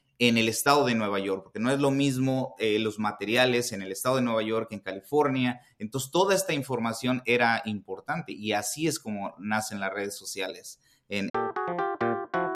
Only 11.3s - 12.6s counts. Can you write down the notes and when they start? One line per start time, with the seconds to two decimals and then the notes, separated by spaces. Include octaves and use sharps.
11.34 A#2 G4 A4
11.56 F#4 G#4
11.68 F3
11.79 F4 G4
12.01 A#2 F4 G4
12.34 F3 E4 F#4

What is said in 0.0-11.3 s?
en el estado de Nueva York? Porque no es lo mismo eh, los materiales en el estado de Nueva York que en California. Entonces, toda esta información era importante y así es como nacen las redes sociales en,